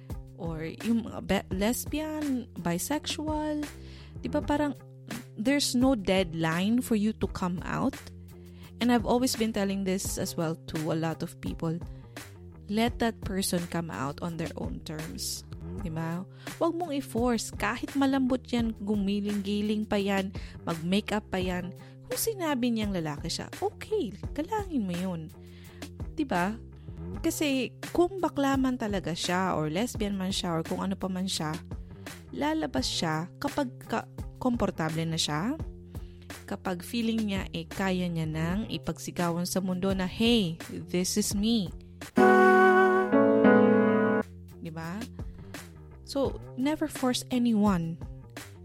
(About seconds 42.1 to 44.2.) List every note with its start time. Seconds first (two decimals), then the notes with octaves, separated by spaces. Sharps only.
42.17 G#3 B3 F#4
43.12 A3 C#4
43.44 G#3 B3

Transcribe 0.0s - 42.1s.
or yung mga be- lesbian, bisexual. 'Di ba parang there's no deadline for you to come out. And I've always been telling this as well to a lot of people. Let that person come out on their own terms. Diba? Huwag mong i-force. Kahit malambot yan, gumiling-giling pa yan, mag-makeup pa yan. Kung sinabi niyang lalaki siya, okay, kalangin mo yun. 'Di ba? Kasi kung bakla man talaga siya or lesbian man siya or kung ano pa man siya, lalabas siya kapag ka- komportable na siya, kapag feeling niya eh kaya niya nang ipagsigawan sa mundo na hey, this is me.